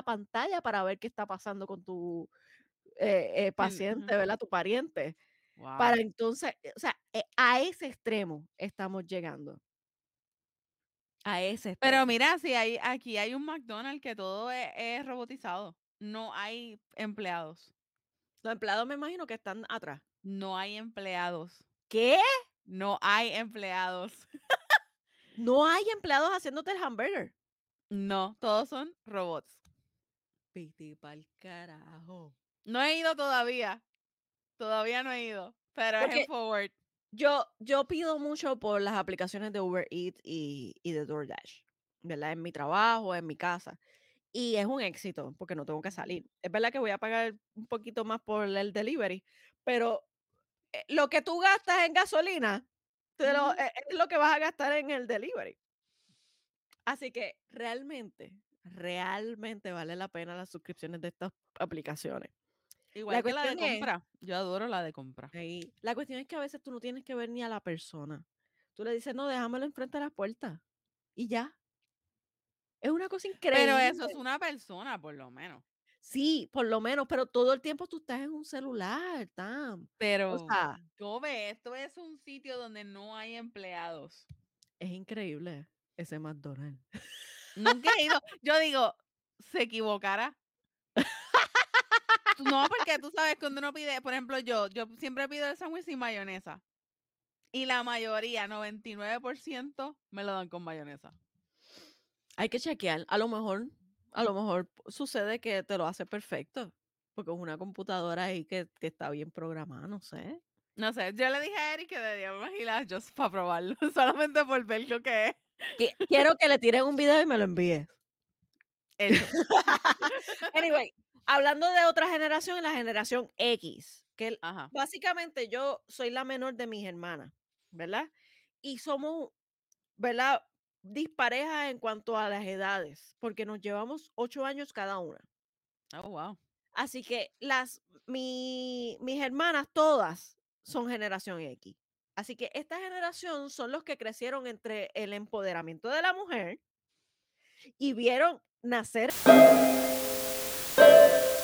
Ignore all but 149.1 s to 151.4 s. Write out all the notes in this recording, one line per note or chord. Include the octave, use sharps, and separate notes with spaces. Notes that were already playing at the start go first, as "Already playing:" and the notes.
C4 G#4 E5 F5
C5 D5 E5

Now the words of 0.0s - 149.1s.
pantalla para ver qué está pasando con tu, eh eh, paciente, ¿verdad? Tu pariente, para entonces, eh, o sea, eh, a ese extremo estamos llegando. A ese Pero extremo. mira, si hay aquí hay un McDonald's que todo es es robotizado, no hay empleados, Los empleados me imagino que están atrás. no hay empleados, ¿Qué? no hay empleados. No hay empleados haciéndote el hamburger. No, todos son robots. Vete pa'l carajo. No he ido todavía, todavía no he ido, pero es en Porque Forward. yo yo pido mucho por las aplicaciones de Uber Eats y y de DoorDash, ¿verdad? En mi trabajo, en mi casa. Y es un éxito, porque no tengo que salir. Es verdad que voy a pagar un poquito más por el delivery, pero, eh, lo que tú gastas en gasolina, te lo Ujú. e es lo que vas a gastar en el delivery. Así que realmente, realmente vale la pena las suscripciones de estas aplicaciones. La Igual que la de es compra, yo adoro la de compra. ahí, la cuestión es que a veces tú no tienes que ver ni a la persona. Tú le dices: "No, déjamelo enfrente de la puerta", y ya. Es una cosa Pero eso increíble. es una persona, por lo menos. Sí, por lo menos, pero todo el tiempo tú estás en un celular, Tam. O Pero, sea, yo ve, esto es un sitio donde no hay empleados. es increíble. Ese McDonald's. Nunca he ido. Yo digo, ¿se equivocará? No, porque tú sabes, cuando uno pide, por ejemplo, yo, yo siempre pido el sándwich sin mayonesa. Y la mayoría, 99%, me lo dan con mayonesa. Hay que chequear. A lo mejor, a lo mejor sucede que te lo hace perfecto. Porque es una computadora ahí que, que está bien programada, no sé. No sé, yo le dije a Eric que deberíamos ir a Just para probarlo, solamente por ver lo que es. Quiero que le tiren un video y me lo envíe. Hecho. Anyway, hablando de otra generación, la generación X, que Ajá. básicamente yo soy la menor de mis hermanas, ¿verdad? Y somos, ¿verdad? Disparejas en cuanto a las edades, porque nos llevamos ocho años cada una. Oh, wow. Así que las, mi- mis hermanas todas son generación X. Así que esta generación son los que crecieron entre el empoderamiento de la mujer y vieron nacer